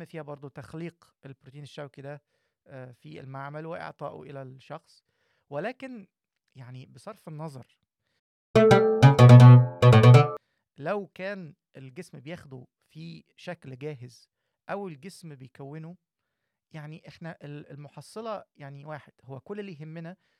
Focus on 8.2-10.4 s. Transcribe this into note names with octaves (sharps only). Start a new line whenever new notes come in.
A3
G3
C#3
B2
B2
B2
B2
A2
B2
D3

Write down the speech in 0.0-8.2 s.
فيها برضو تخليق البروتين الشوكي ده آه، في المعمل واعطائه إلى الشخص. ولكن يعني بصرف النظر